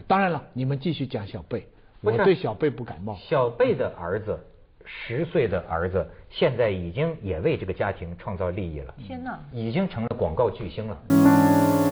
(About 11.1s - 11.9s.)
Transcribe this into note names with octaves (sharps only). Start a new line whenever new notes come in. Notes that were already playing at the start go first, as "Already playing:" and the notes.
Already playing: G#2 E3 C#4
D4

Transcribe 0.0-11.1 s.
当然了，你们继续讲小贝，我对小贝不感冒。小贝的儿子，十岁的儿子，现在已经也为这个家庭创造利益了，天哪，已经成了广告巨星了。